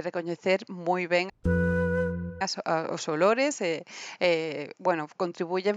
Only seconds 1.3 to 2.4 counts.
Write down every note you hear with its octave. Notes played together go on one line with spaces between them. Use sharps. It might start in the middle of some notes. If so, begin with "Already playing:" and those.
F2 B4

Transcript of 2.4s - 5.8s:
as, os olores, e, eh, bueno, contribuyen